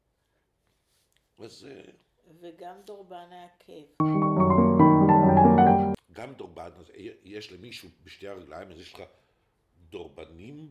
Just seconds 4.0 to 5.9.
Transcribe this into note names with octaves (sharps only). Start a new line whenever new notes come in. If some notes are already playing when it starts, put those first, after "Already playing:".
Already playing: D#3 C#6
G3
C#6
F#2 C#6
C6
A#3
D#3 B5
G3
A5
F#2
G5
G#5
A#3
F#5
G3 G5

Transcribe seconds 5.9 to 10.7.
גם דורבן, אז יש למישהו בשתי הרגליים, אז יש לך דורבנים